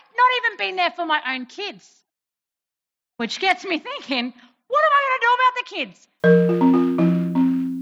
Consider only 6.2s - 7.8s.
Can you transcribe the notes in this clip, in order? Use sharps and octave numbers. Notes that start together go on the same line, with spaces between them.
F3 A#4
F4
C4
F4
F3 E4
C4